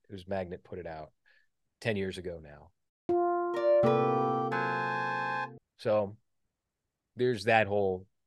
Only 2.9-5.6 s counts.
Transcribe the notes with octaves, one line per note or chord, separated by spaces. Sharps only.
F4
A#4 D5
A2 C3 A#3 G4 A4 B4
F#3 C5 G#5 A5